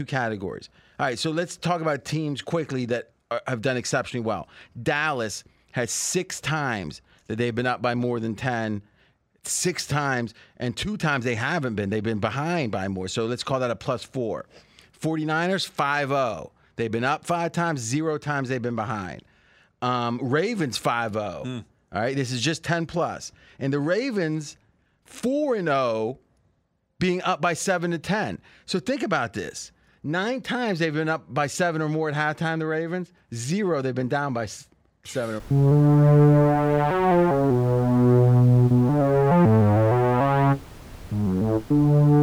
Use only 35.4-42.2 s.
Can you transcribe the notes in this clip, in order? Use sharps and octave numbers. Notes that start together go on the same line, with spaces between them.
C#3
D3
F#3
F3
C#3
B2
B2
D3
C#3
F3
A2
G#2
A2
B2
C#3
G#2
F#2
A2
D3